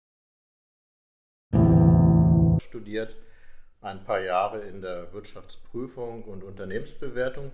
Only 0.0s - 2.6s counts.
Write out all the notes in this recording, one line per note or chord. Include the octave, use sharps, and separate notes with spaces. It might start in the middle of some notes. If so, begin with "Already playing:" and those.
D1 A1 E2 C3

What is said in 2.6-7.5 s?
studiert ein paar Jahre in der Wirtschaftsprüfung und Unternehmensbewertung